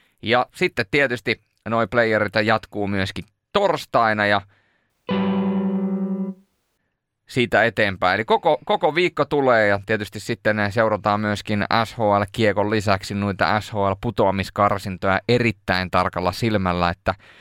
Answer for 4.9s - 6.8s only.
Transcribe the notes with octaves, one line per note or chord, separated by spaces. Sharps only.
F#3 G3 B4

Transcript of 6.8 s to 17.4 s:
siitä eteenpäin. Eli koko, koko viikko tulee ja tietysti sitten seurataan myöskin SHL-kiekon lisäksi noita SHL-putoamiskarsintoja erittäin tarkalla silmällä, että